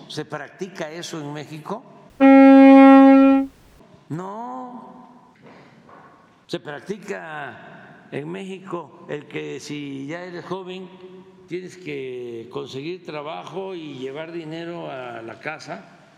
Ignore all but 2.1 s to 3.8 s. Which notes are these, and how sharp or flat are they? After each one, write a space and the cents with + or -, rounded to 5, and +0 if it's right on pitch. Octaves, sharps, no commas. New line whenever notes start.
C#4 -40